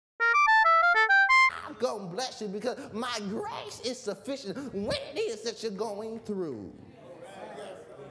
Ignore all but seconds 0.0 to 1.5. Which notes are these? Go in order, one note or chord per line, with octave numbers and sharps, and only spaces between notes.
A#4
D6
A5
E5
F5
A4
G5
C6